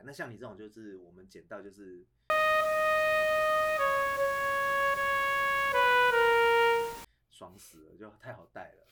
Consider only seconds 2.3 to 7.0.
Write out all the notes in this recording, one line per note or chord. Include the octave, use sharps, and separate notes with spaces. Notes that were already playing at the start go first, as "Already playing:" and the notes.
Already playing: D#5
D#5
C#5
C#5
C#5
B4
A#4